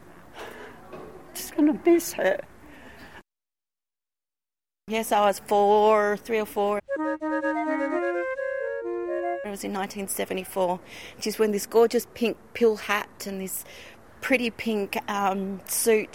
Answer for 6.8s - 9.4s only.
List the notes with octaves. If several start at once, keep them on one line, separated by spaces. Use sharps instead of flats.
C#5
D#4
C#5
D#4 D#5
C#5
D#4 C#5
F5
C#4 D#5
C#5
F4 D#5
C#5
C5
C5 C#5
A#4
F4
C#5 D#5
F5